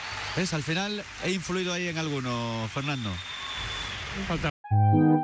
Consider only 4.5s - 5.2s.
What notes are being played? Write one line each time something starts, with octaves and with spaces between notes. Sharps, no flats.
G#5
G#2 G5
D#3 G#3 B3 D#4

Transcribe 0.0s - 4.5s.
¿Ves? Al final he influido ahí en alguno, Fernando. Falta